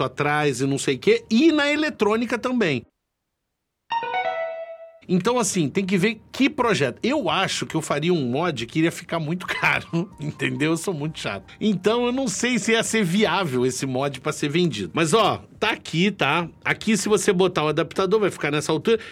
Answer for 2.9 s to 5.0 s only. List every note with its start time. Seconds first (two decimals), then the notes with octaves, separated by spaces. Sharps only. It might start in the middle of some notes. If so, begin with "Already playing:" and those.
3.92 A#5
4.03 B4
4.14 F#5
4.25 E5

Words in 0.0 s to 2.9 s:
atrás e não sei o quê, e na eletrônica também.